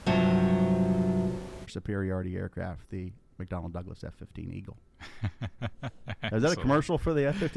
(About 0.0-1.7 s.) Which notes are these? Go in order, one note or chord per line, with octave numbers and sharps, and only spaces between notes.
G2 C3 F3 F#3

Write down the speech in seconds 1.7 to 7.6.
superiority aircraft, the McDonnell Douglas F-15 Eagle. Is that a commercial for the F-15?